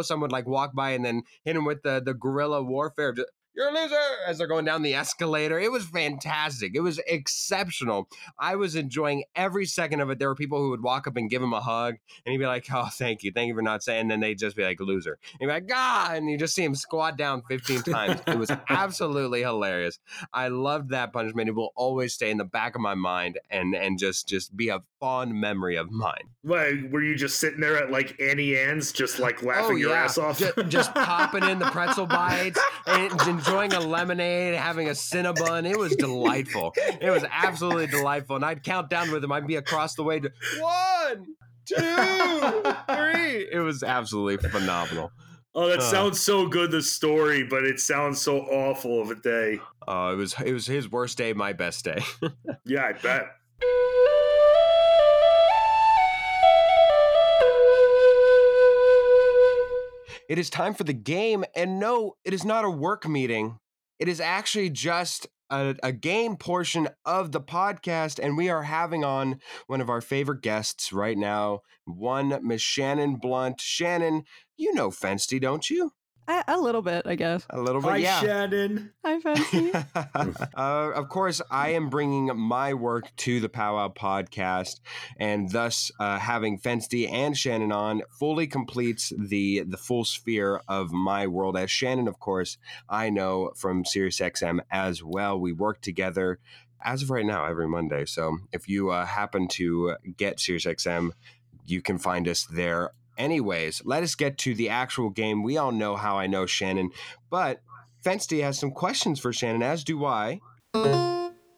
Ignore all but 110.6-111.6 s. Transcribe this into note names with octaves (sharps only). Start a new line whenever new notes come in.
A3
C#3
F4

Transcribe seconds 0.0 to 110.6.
Some would like walk by and then hit him with the, the guerrilla warfare you're a loser as they're going down the escalator. It was fantastic. It was exceptional. I was enjoying every second of it. There were people who would walk up and give him a hug, and he'd be like, "Oh, thank you, thank you for not saying." And then they'd just be like, "Loser," and he'd be like, "God," and you just see him squat down 15 times. it was absolutely hilarious. I loved that punishment. It will always stay in the back of my mind and and just just be a fond memory of mine. Like, were you just sitting there at like Auntie Anne's, just like laughing oh, yeah. your ass off, just, just popping in the pretzel bites and enjoying a lemonade, having a Cinnabon. It was delightful. It was absolutely delightful. And I'd count down with him. I'd be across the way to one, two, three. It was absolutely phenomenal. Oh, that uh, sounds so good, the story, but it sounds so awful of a day. Oh, uh, it was it was his worst day, my best day. yeah, I bet. It is time for the game. And no, it is not a work meeting. It is actually just a, a, game portion of the podcast, and we are having on one of our favorite guests right now, one Miss Shannon Blunt. Shannon, you know Fensty, don't you? A, a, little bit, I guess. A little bit, Hi, yeah. Shannon. Hi, Fensty. uh, of course, I am bringing my work to the Powwow podcast, and thus uh, having Fensty and Shannon on fully completes the the full sphere of my world. As Shannon, of course, I know from SiriusXM as well. We work together as of right now every Monday. So if you uh, happen to get SiriusXM, you can find us there Anyways, let us get to the actual game. We all know how I know Shannon, but Fensty has some questions for Shannon, as do I.